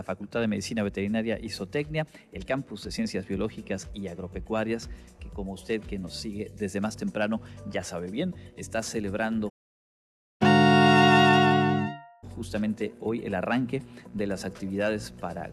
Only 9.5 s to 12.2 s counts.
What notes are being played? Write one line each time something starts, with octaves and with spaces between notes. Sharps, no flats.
G#2 D3 F#4 F5 A#5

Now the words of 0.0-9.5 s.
Facultad de Medicina Veterinaria y el campus de Ciencias Biológicas y Agropecuarias, que como usted que nos sigue desde más temprano ya sabe bien, está celebrando